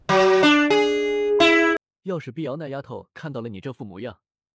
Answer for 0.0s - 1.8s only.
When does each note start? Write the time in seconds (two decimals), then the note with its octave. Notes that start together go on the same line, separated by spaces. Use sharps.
0.09 F#3
0.43 D4
0.70 G#4
1.40 E4